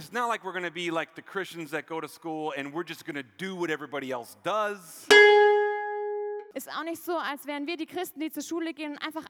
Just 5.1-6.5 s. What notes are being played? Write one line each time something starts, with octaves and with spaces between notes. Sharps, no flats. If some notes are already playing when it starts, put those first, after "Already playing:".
G#4